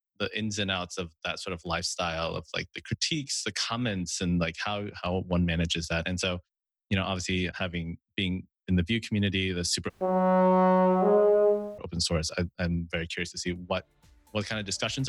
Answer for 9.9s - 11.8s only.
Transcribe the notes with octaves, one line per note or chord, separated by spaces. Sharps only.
F#3
G#3